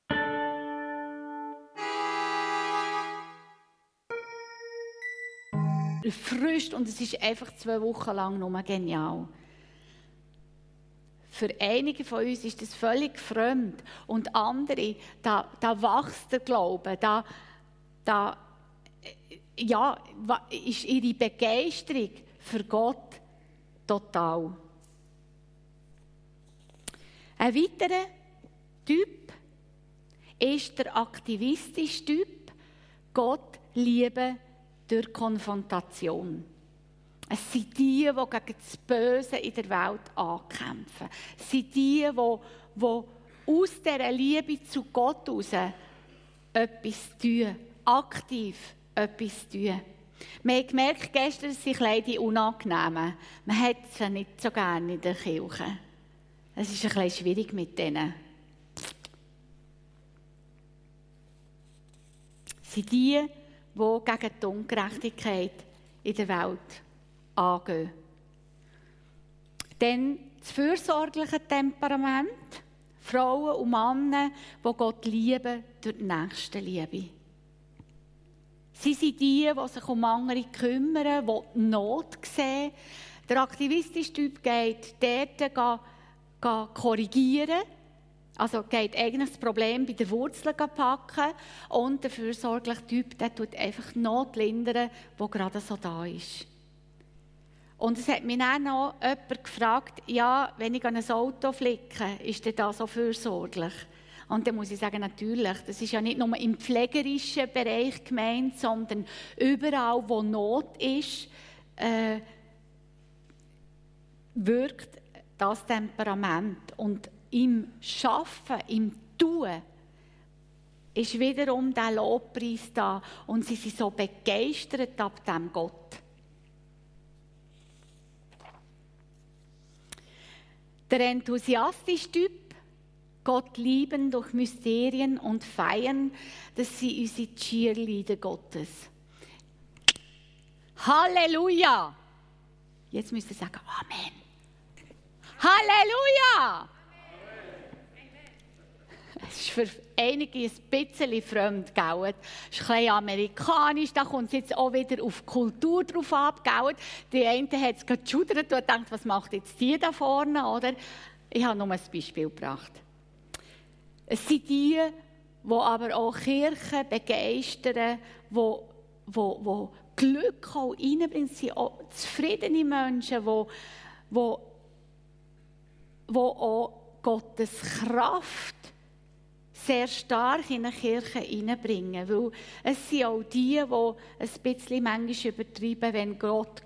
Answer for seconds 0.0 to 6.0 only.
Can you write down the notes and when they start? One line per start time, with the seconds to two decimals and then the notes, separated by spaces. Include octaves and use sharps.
0.11 D4 A4 A5
1.77 E3 G4 G#4
4.10 A#4
5.02 B6
5.53 D#3 G#3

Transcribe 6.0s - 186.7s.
erfrischt und es ist einfach zwei Wochen lang nur genial. Für einige von uns ist das völlig fremd und andere, da, da wächst der Glaube, da, da ja, ist ihre Begeisterung für Gott total. Ein weiterer Typ ist der aktivistische Typ. Gott lieben durch Konfrontation. Es sind die, die gegen das Böse in der Welt ankämpfen. Es sind die, die, die aus dieser Liebe zu Gott heraus etwas tun, aktiv etwas tun. Wir haben gemerkt, gestern sind die unangenehm. Man hat sie nicht so gerne in der Kirche. Es ist ein bisschen schwierig mit denen. Sind die, die gegen die Ungerechtigkeit in der Welt angehen. Dann das fürsorgliche Temperament. Frauen und Männer, die Gott lieben durch die Nächstenliebe. Sie sind die, die sich um andere kümmern, die die Not sehen. Der aktivistische Typ geht dort korrigieren. Also geht eigentlich das Problem bei der Wurzel packen und der fürsorgliche Typ, der tut einfach Not lindern, wo gerade so da ist. Und es hat mich dann noch jemand gefragt, ja, wenn ich an ein Auto flicke, ist der da so fürsorglich? Und dann muss ich sagen, natürlich, das ist ja nicht nur im pflegerischen Bereich gemeint, sondern überall, wo Not ist, äh, wirkt das Temperament. Und im Schaffen, im Tun, ist wiederum der Lobpreis da und sie sind so begeistert ab dem Gott. Der enthusiastische Typ, Gott lieben durch Mysterien und feiern, das sind unsere Cheerleader Gottes. Halleluja! Jetzt müsst ihr sagen Amen. Halleluja! Es ist für einige ein bisschen fremd, gell? Das ist ein amerikanisch, da kommt es jetzt auch wieder auf die Kultur drauf ab, gell? Die eine hat es geschudert und denkt, was macht jetzt die da vorne, oder? Ich habe nur ein Beispiel gebracht. Es sind die, die aber auch Kirchen begeistern, die, die, die Glück auch reinbringen. Es sind auch zufriedene Menschen, die, die, die auch Gottes Kraft sehr stark in eine Kirche hineinbringen. Weil es sind auch die, die ein bisschen manchmal übertreiben, wenn Gott